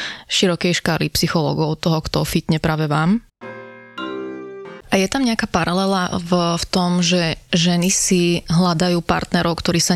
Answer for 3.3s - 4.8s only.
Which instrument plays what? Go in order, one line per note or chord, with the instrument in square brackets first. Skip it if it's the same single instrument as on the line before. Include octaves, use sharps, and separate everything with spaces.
[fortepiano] A#2 G3 C5
[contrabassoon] C2 [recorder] G4 [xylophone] C6 E6 F6
[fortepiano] F3 G#3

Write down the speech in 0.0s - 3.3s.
širokej škály psychológov toho, kto fitne práve vám.